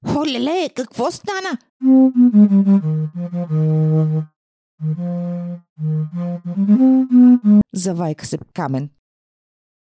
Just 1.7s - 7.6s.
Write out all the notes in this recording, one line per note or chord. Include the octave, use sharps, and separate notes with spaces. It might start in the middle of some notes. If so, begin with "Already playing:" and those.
C4
B3
G#3
G3
G3
D#3
F3
F3
D#3
D#3
F3
D#3
F3
F3
G3
G#3
C4
B3
G#3